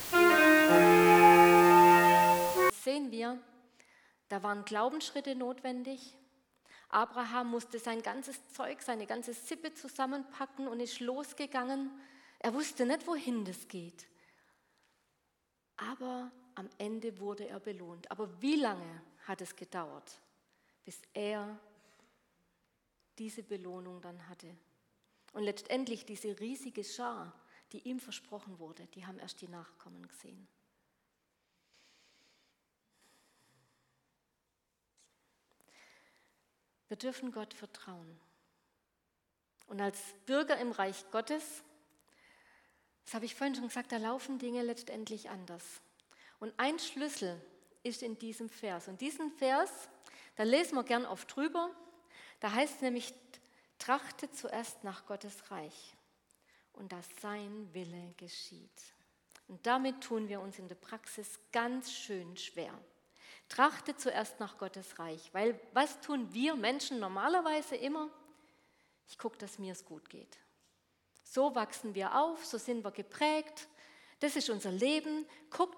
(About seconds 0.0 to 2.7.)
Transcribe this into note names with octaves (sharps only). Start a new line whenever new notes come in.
G#3 F4
D#4
F3 A4 G#5
D#5 A5
F#4 C5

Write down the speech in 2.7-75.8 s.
sehen wir, da waren Glaubensschritte notwendig, Abraham musste sein ganzes Zeug, seine ganze Sippe zusammenpacken und ist losgegangen. Er wusste nicht, wohin das geht. Aber am Ende wurde er belohnt. Aber wie lange hat es gedauert, bis er diese Belohnung dann hatte? Und letztendlich diese riesige Schar, die ihm versprochen wurde, die haben erst die Nachkommen gesehen. Wir dürfen Gott vertrauen. Und als Bürger im Reich Gottes, das habe ich vorhin schon gesagt, da laufen Dinge letztendlich anders. Und ein Schlüssel ist in diesem Vers. Und diesen Vers, da lesen wir gern oft drüber. Da heißt es nämlich, trachte zuerst nach Gottes Reich und dass sein Wille geschieht. Und damit tun wir uns in der Praxis ganz schön schwer. Trachte zuerst nach Gottes Reich, weil was tun wir Menschen normalerweise immer? Ich gucke, dass mir es gut geht. So wachsen wir auf, so sind wir geprägt. Das ist unser Leben. Guck,